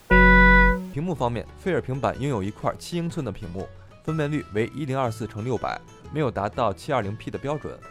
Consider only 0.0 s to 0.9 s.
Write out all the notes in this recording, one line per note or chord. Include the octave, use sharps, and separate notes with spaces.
F#1 F#3 B4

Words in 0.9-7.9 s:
屏幕方面，菲尔平板拥有一块七英寸的屏幕。分辨率为一零二四乘六百，没有达到七二零 P 的标准，